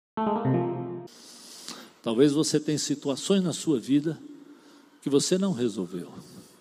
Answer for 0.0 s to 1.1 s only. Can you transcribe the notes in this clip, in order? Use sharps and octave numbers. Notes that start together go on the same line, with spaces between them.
A3
G#3
A#3
C3
F3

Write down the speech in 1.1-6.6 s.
Talvez você tenha situações na sua vida que você não resolveu.